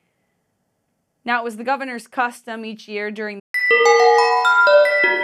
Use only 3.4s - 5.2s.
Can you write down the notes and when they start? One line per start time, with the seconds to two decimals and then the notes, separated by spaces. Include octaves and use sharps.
3.54 B6
3.71 A#4
3.86 G#5
4.00 F#5
4.18 B5
4.45 F6
4.67 D5
4.85 B6
5.04 F#4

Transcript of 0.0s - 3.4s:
Now, it was the governor's custom each year during